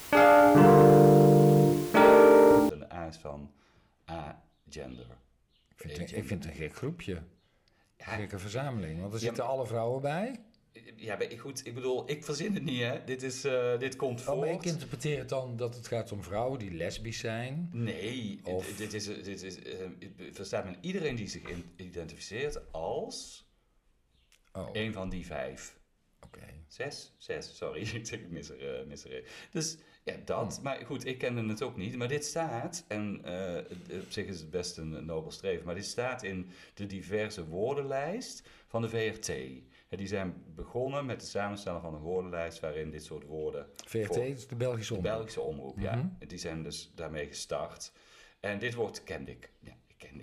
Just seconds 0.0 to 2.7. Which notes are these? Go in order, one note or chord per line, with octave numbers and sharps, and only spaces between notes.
D4 G#4 F5
D3 G3 F4 A#4
A3 D4 D#4 G4 A#4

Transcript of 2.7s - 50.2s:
en de A is van agender. Ik vind, het, ik vind het een gek groepje. Ja, Een gekke verzameling. Want er Ja, zitten alle vrouwen bij. Ja, maar ik- goed, ik bedoel, ik verzin het niet, hè. Dit, is, eh, dit komt Oh, voort. maar ik interpreteer het dan dat het gaat om vrouwen die lesbisch zijn. Nee, Of- dit- is, dit is, eh, het verstaat men iedereen die zich identificeert als Oh, een van die vijf. Zes? Zes, sorry. Ik zeg ik mis er, eh. Dus ja, dat. Hmm. Maar goed, ik kende het ook niet. Maar dit staat, en eh, op zich is het best een nobel streven, maar dit staat in de diverse woordenlijst van de VRT. Die zijn begonnen met het samenstellen van een woordenlijst waarin dit soort woorden... VRT is de Belgische de omroep. Belgische omroep, ja. Die zijn dus daarmee gestart. En dit woord kende ik. Ja, kende